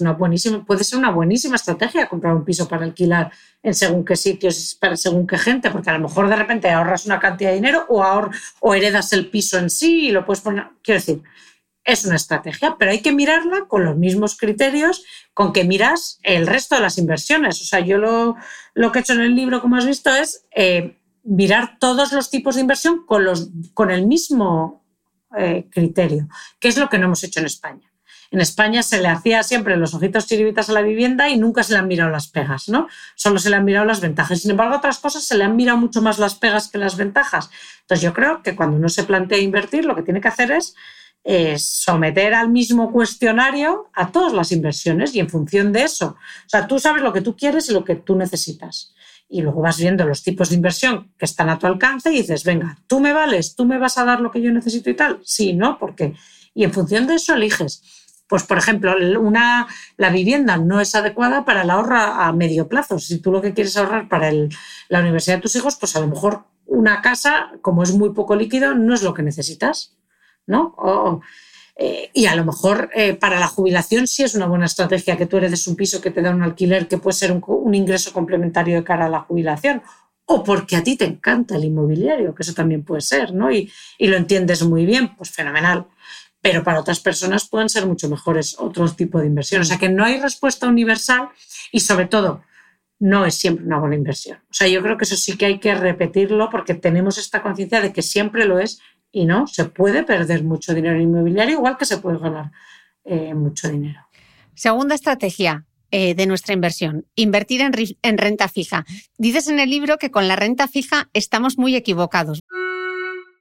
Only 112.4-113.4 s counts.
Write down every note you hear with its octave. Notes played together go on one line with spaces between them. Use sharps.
F#4 E6 F#6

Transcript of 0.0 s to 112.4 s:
una buenísima, puede ser una buenísima estrategia comprar un piso para alquilar en según qué sitios, para según qué gente, porque a lo mejor de repente ahorras una cantidad de dinero o, o heredas el piso en sí y lo puedes poner. Quiero decir, es una estrategia, pero hay que mirarla con los mismos criterios con que miras el resto de las inversiones. O sea, yo lo, lo que he hecho en el libro, como has visto, es eh, mirar todos los tipos de inversión con, los, con el mismo eh, criterio, que es lo que no hemos hecho en España. En España se le hacía siempre los ojitos chiribitas a la vivienda y nunca se le han mirado las pegas, ¿no? Solo se le han mirado las ventajas. Sin embargo, otras cosas se le han mirado mucho más las pegas que las ventajas. Entonces, yo creo que cuando uno se plantea invertir, lo que tiene que hacer es es someter al mismo cuestionario a todas las inversiones y en función de eso. O sea, tú sabes lo que tú quieres y lo que tú necesitas. Y luego vas viendo los tipos de inversión que están a tu alcance y dices, venga, tú me vales, tú me vas a dar lo que yo necesito y tal. Sí, ¿no? Porque. Y en función de eso eliges. Pues, por ejemplo, una, la vivienda no es adecuada para el ahorro a medio plazo. Si tú lo que quieres ahorrar para la universidad de tus hijos, pues a lo mejor una casa, como es muy poco líquido, no es lo que necesitas. ¿No? Eh, y a lo mejor eh, para la jubilación sí es una buena estrategia que tú heredes un piso que te da un alquiler que puede ser un, ingreso complementario de cara a la jubilación. O porque a ti te encanta el inmobiliario, que eso también puede ser, ¿no? Y, y lo entiendes muy bien, pues fenomenal. Pero para otras personas pueden ser mucho mejores otros tipos de inversión. O sea que no hay respuesta universal y sobre todo no es siempre una buena inversión. O sea, yo creo que eso sí que hay que repetirlo porque tenemos esta conciencia de que siempre lo es y no, se puede perder mucho dinero en inmobiliario, igual que se puede ganar eh, mucho dinero. Segunda estrategia eh, de nuestra inversión, invertir en, renta fija. Dices en el libro que con la renta fija estamos muy equivocados.